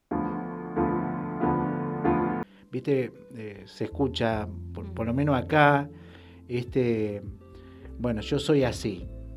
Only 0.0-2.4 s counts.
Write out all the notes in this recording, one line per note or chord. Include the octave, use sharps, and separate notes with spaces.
D2 D3 F3 B3 F4
D2 D3 F3 B3 F4
D2 D3 F3 B3 F4
D2 D3 F3 B3 F4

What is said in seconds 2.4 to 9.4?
¿viste? Eh, se escucha, por, por lo menos acá, este, bueno, yo soy así,